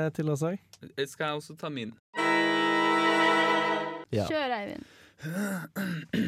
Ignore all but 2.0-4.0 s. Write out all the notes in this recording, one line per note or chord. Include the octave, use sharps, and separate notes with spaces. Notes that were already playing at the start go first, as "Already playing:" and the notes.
D#3 G#3 E4 B4 A#5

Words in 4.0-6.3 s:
Ja. Kjør, Eivind.